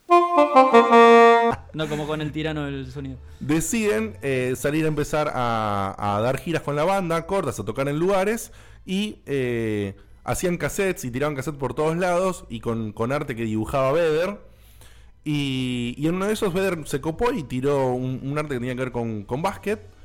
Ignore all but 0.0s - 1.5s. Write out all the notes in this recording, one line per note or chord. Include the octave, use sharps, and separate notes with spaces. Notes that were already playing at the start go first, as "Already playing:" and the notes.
F4
D4
C4
A#3
A#3